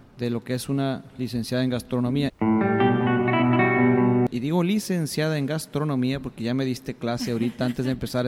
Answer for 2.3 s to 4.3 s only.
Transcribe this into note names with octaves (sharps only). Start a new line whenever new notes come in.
A2
G3
B2 G4
B2
F#4
B2
F#4
E4
B2
E4
G3 F#4
B2
B2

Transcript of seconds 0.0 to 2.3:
de lo que es una licenciada en gastronomía.